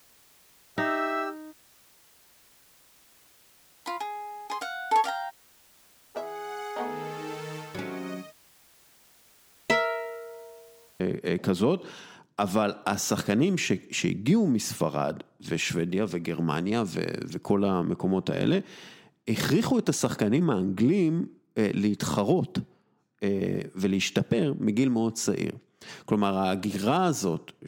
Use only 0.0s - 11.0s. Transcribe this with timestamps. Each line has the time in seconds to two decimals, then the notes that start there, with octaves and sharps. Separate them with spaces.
0.78 D#4 G4 E5 E6
3.86 F4 B5
4.00 G#4
4.50 G#4 C6
4.61 F5 F#5
4.91 A4 C#5
5.04 D5 F5 G5 A#5
6.16 E3 G#4 E5 F#5
6.76 D#3 A3 B3 D#4 A4
7.75 C3 F#3 C#4 D#5
9.70 A#4 E5